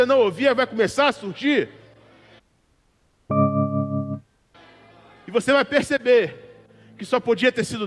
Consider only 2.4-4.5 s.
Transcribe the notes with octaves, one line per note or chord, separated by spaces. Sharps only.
G#2 C#3 G#3 C#4 D#5 D6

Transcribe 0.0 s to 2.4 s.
não ouvia vai começar a surgir.